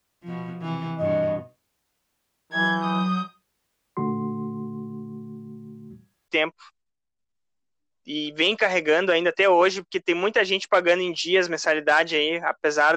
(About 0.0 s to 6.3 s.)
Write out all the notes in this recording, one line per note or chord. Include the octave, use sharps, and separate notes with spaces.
B2 F3
C3 E3
G2 B2 D#5
E3 F#3 G6 G#6
D#6
A#2 D3 A3 F#4 C6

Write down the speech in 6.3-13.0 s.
tempo. E vem carregando ainda até hoje, porque tem muita gente pagando em dias mensalidade aí, apesar